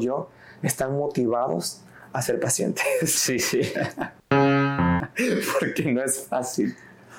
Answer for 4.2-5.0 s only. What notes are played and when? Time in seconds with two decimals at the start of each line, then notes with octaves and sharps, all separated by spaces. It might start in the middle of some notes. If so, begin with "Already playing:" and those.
4.31 C#3
4.78 F2